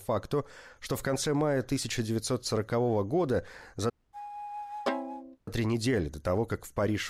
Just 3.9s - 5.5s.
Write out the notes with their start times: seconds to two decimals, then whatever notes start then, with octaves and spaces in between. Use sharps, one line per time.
4.14 G#5
4.86 C4 E4 C#5